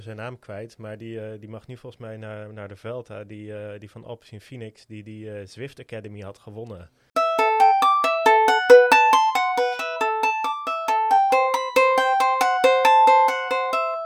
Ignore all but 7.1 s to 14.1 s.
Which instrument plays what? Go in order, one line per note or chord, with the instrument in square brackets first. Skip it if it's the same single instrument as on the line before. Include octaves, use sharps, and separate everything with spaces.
[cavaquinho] E5
A4
G5
D6
E5
A4
F#5
B4
A5
C6
F#5
B4
E5
A4
A5
D6
E5
A4
G5
C5
B5
C5
G5
C5
F#5
C5
A5
C5
F#5
C5
E5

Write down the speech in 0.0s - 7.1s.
zijn naam kwijt, maar die, eh, die mag nu volgens mij naar, naar de Velta, die, eh, die van Alpes in Phoenix, die die eh, Zwift Academy had gewonnen.